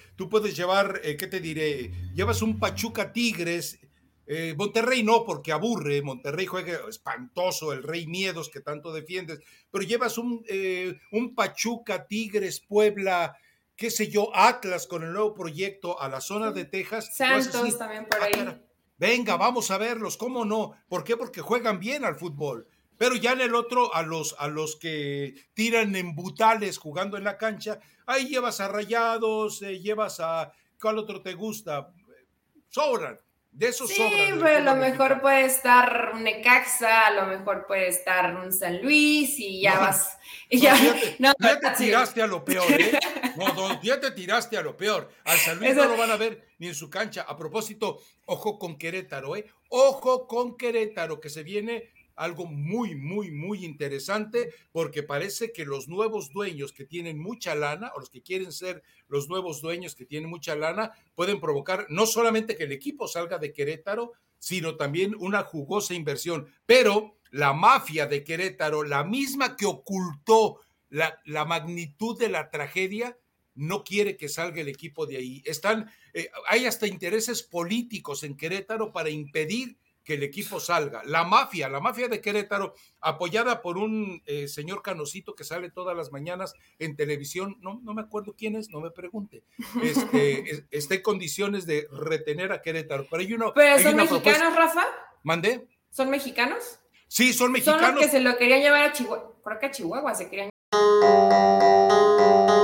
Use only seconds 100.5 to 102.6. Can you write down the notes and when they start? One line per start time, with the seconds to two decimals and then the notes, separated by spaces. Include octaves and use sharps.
100.73 G#3
101.02 G2
101.31 G2
101.61 G2
101.90 G#3
102.19 G2
102.48 G#3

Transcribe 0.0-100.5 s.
tú puedes llevar, eh, ¿qué te diré? Llevas un Pachuca Tigres. Eh, Monterrey no, porque aburre. Monterrey juega espantoso, el Rey Miedos que tanto defiendes. Pero llevas un, eh, un Pachuca Tigres Puebla qué sé yo, Atlas con el nuevo proyecto a la zona de Texas. Santos también por ah, ahí. venga, vamos a verlos, ¿cómo no? ¿Por qué? Porque juegan bien al fútbol. Pero ya en el otro, a los, a los que tiran en butales jugando en la cancha, ahí llevas a Rayados, eh, llevas a. ¿Cuál otro te gusta? Sobran. De esos sí, pero a lo mejor puede estar un Necaxa, a lo mejor puede estar un San Luis y ya vas. ya, te tiraste a lo peor, ¿eh? No, ya te tiraste a lo peor. Al San Luis no lo van a ver ni en su cancha. A propósito, ojo con Querétaro, ¿eh? Ojo con Querétaro, que se viene algo muy, muy, muy interesante, porque parece que los nuevos dueños que tienen mucha lana, o los que quieren ser los nuevos dueños que tienen mucha lana, pueden provocar no solamente que el equipo salga de Querétaro, sino también una jugosa inversión. Pero la mafia de Querétaro, la misma que ocultó la, la magnitud de la tragedia, no quiere que salga el equipo de ahí. Están, eh, hay hasta intereses políticos en Querétaro para impedir que el equipo salga. La mafia, la mafia de Querétaro, apoyada por un eh, señor Canosito que sale todas las mañanas en televisión, no, no me acuerdo quién es, no me pregunte, este, está en condiciones de retener a Querétaro. Pero, hay uno, ¿Pero son mexicanos, Rafa? ¿Mandé? ¿Son mexicanos? Sí, son mexicanos. Son los que se lo querían llevar a Chihuahua, creo que a Chihuahua se querían